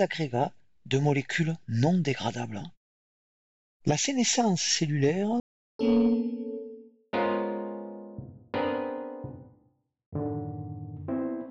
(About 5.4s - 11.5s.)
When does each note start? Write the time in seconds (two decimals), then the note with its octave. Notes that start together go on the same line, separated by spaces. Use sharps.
5.79 A#3 B3 C#4 A4
7.13 G#3 B3 C#4 F4 A#4 C5
8.54 B3 C4 D4 G#4 A#4 B4
10.13 F#2 A2 D3 D#3
11.08 B3 C4 E4